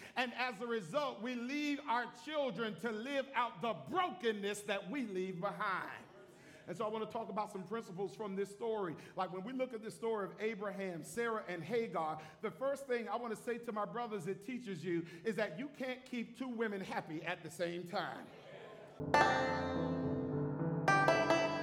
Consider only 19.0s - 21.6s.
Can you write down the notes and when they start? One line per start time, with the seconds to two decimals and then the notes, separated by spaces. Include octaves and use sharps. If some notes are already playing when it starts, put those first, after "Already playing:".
Already playing: G1 F2 E3
19.14 D4
19.20 G1 C4
19.49 F2
19.76 E3
20.04 G1
20.32 G1
20.59 E3
20.87 G1 G4
21.08 E4
21.15 G1
21.30 E4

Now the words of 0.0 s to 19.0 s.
And as a result, we leave our children to live out the brokenness that we leave behind. And so I want to talk about some principles from this story. Like when we look at the story of Abraham, Sarah, and Hagar, the first thing I want to say to my brothers it teaches you is that you can't keep two women happy at the same time.